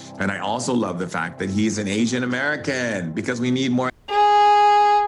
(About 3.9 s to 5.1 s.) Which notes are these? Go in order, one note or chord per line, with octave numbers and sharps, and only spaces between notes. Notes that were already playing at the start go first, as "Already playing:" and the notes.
G#4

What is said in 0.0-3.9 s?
And I also love the fact that he's an Asian American because we need more